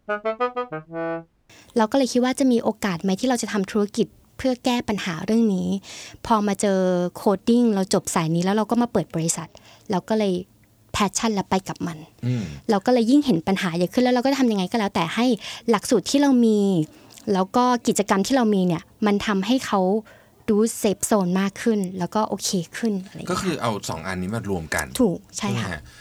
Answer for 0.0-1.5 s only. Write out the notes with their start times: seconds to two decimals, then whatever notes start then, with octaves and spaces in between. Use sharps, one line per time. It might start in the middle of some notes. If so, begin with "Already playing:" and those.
0.09 G#3
0.25 A3
0.40 B3
0.56 B3
0.72 D#3
0.87 E3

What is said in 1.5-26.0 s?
เราก็เลยคิดว่าจะมีโอกาสไหมที่เราจะทำธุรกิจเพื่อแก้ปัญหาเรื่องนี้พอมาเจอ coding เราจบสายนี้แล้วเราก็มาเปิดบริษัท เราก็เลย passion และไปกับมันอืมเราก็เลยยิ่งเห็นปัญหาเยอะขึ้นแล้วเราก็ทำยังไงก็แล้ว แต่ให้ หลักสูตรที่เรามีแล้วก็กิจกรรมที่เรามีเนี่ยมันทำให้เขา ดู safe zone มากขึ้น แล้วก็โอเคขึ้นอะไรอย่างเงี้ยคือเอาสองอันนี้มารวมกัน ถูกใช่ไหมค่ะฮะ